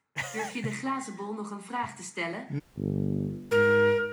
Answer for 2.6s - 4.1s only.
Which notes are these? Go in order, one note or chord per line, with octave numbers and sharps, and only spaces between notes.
G1
G#2 A#4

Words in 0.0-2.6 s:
Durf je de glazen bol nog een vraag te stellen?